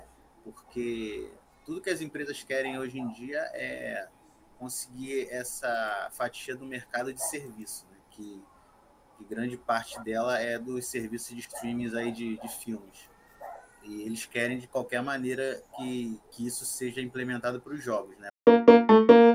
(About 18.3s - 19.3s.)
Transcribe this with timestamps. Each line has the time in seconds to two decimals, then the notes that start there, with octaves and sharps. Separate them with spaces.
18.47 A#3
18.68 A#3
18.89 A3
19.09 A#3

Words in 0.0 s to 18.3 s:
porque tudo que as empresas querem hoje em dia é conseguir essa fatia do mercado de serviço que, que grande parte dela é dos serviços de streaming aí de, de filmes. E eles querem de qualquer maneira que, que isso seja implementado para os jogos, né?